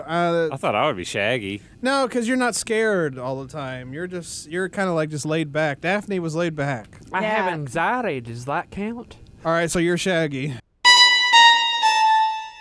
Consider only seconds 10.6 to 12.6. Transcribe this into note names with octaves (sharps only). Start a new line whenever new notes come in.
B5
A#5
A5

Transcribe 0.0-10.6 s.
Uh, I thought I would be Shaggy. no, because you're not scared all the time. You're just you're kind of like just laid back. Daphne was laid back. I have anxiety. Does that count? All right, so you're Shaggy.